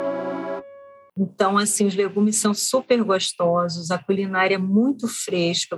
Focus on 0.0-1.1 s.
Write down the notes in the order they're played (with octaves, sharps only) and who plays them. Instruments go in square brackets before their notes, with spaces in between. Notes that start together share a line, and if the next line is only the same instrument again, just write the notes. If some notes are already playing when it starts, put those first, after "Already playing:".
Already playing: [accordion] C3 F#3 C#4 E4 [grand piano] C#5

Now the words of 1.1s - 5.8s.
Então assim os legumes são super gostosos. A culinária é muito fresca.